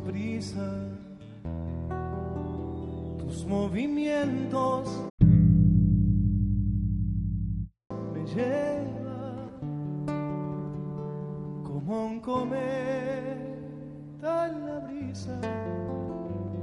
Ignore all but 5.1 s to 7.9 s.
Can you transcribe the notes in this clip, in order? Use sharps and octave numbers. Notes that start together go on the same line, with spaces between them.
A1 G2 A#2 E3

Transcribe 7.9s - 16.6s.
me llevan como un cometa en la brisa.